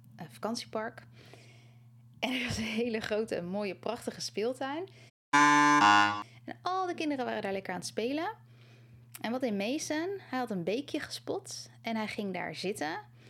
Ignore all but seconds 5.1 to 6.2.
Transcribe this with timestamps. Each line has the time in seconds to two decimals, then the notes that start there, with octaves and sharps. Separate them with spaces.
5.34 D3
5.81 G#2